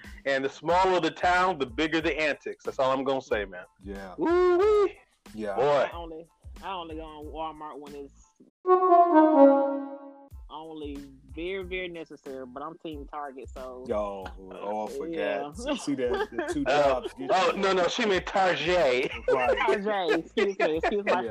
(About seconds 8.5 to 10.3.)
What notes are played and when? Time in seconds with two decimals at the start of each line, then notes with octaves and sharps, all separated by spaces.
8.67 F#4
8.89 F4
9.12 D#4
9.34 C#4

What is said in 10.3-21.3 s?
only very very necessary. But I'm Team Target, so Yo, oh, I forgot. Yeah. So, see that the two Oh, jobs. get oh no, no, she meant Target. Right. RJ, excuse me, excuse my Yeah.